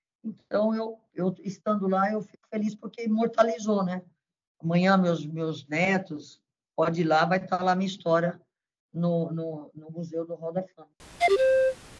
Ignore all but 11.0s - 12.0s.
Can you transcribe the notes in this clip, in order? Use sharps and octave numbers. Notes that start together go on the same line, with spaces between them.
F5
G4
C5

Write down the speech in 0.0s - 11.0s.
Então, eu, eu estando lá, eu fico feliz porque imortalizou, né? Amanhã, meus, meus netos, pode ir lá, vai estar lá minha história no, no, no Museu do Roda Fama.